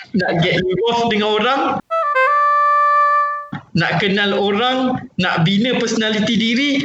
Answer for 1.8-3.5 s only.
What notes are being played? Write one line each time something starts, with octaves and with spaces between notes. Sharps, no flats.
E5
D5
C5
D5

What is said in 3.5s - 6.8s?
nak kenal orang, nak bina personality diri,